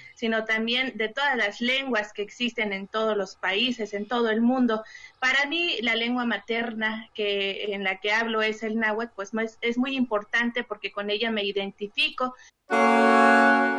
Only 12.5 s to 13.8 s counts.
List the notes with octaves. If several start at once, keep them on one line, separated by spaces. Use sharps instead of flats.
A#3 C#4 F#4 A4 C#5